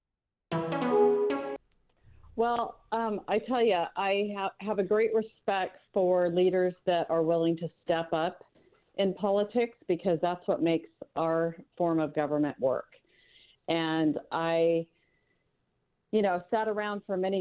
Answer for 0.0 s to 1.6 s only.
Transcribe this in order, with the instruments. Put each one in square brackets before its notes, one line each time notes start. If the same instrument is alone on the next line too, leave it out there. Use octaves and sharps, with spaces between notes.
[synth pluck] E3 E4
C#4
B3
[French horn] G#4
[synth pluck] C#4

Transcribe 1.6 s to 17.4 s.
Well, um, I tell you, I ha- have a great respect for leaders that are willing to step up in politics because that's what makes our form of government work. And I, you know, sat around for many